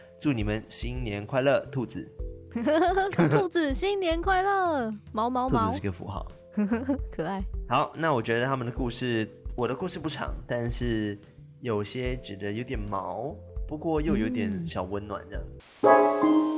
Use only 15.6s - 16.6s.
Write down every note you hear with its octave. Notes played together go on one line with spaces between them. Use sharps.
D4 G#4 C5 C#5 E5 B5
D#4 C6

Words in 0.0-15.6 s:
祝你们新年快乐，兔子！兔子新年快乐，毛毛毛，兔子是个符号，可爱。好，那我觉得他们的故事，我的故事不长，但是有些觉得有点毛，不过又有点小温暖这样子。